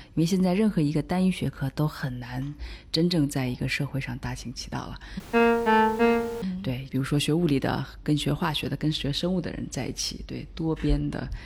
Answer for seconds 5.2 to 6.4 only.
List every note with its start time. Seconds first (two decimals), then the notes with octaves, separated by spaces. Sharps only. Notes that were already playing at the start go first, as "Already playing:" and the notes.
5.34 A#3
5.66 A3
6.00 A#3